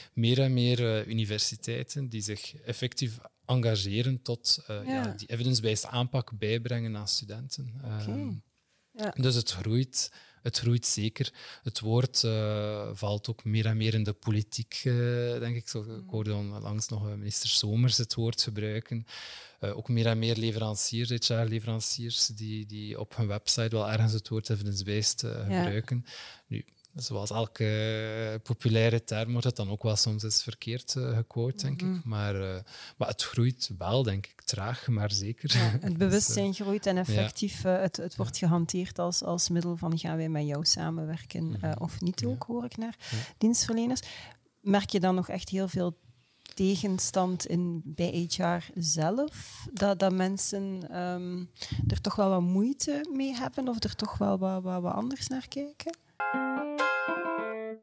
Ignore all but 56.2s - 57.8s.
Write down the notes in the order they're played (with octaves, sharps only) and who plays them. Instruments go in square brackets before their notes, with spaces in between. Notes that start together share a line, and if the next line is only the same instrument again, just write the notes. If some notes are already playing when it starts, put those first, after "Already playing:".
Already playing: [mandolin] G#4 C5 F5 G#5
[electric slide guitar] C4
D4
[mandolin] G#4 C5 F5 G#5
[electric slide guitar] E4
F4
E4
A3